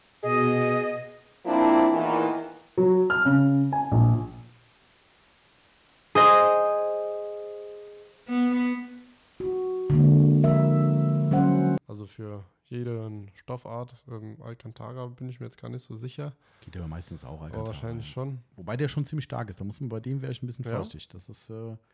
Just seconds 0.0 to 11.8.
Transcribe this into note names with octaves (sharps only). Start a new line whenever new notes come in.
B2 G#4 D#5
F3 A#3 C4 D4 E4
E2 A#2 D#3 E3
F#3
F6
C#3
G#5
A#1
G#4 C5 D#5
B3
F#4
D3 G#3 A#3
F3 A#4 E5
F#3 C#4 C5 F#5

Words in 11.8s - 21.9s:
Also für jede Stoffart. Ähm, Alcantara bin ich mir jetzt gar nicht so sicher. Geht aber meistens auch. Aber Alcantara, wahrscheinlich ja. schon. Wobei der schon ziemlich stark ist. Da muss man bei dem wäre ich ein bisschen Ja. vorsichtig. Das ist, äh,